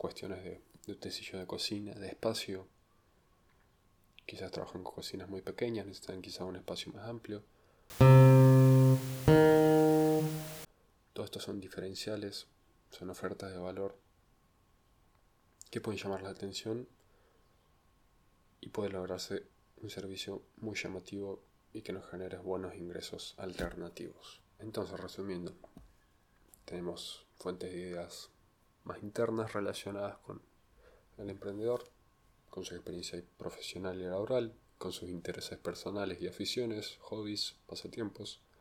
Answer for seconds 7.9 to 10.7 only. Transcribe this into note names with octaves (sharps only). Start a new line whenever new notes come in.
C3
D#3